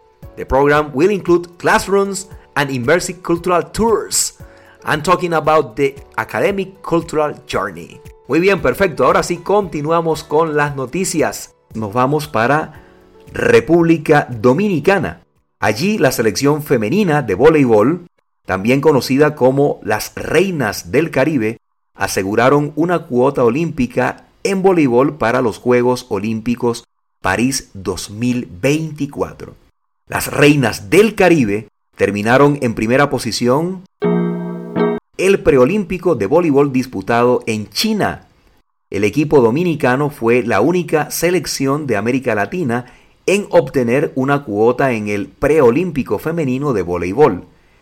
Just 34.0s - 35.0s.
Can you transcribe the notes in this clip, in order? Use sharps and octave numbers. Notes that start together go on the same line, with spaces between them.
F3 A#3 F4 G#4
F3 A#3 F4 G#4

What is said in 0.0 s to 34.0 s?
the program will include classrooms and immersive cultural tours. I'm talking about the academic cultural journey. Muy bien, perfecto. Ahora sí continuamos con las noticias. Nos vamos para República Dominicana. Allí la selección femenina de voleibol, también conocida como las Reinas del Caribe, aseguraron una cuota olímpica en voleibol para los Juegos Olímpicos París 2024. Las Reinas del Caribe terminaron en primera posición